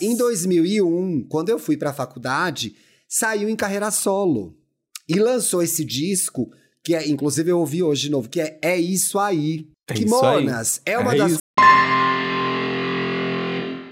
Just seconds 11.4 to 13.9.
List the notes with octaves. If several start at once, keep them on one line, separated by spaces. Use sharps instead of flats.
F2 C3 C6 A6